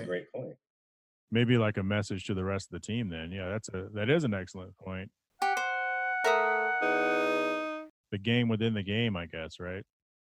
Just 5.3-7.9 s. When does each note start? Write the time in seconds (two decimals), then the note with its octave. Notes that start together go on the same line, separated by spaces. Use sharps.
5.42 G4 F#5
5.57 C5
6.24 A3 A#4 E5 D#6
6.82 E2 D#4